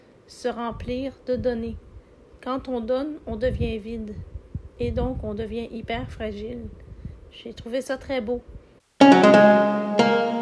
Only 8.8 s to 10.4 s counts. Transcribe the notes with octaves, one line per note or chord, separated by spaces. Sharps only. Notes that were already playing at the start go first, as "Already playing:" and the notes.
C#4
F#3
G#3
G#3
A#3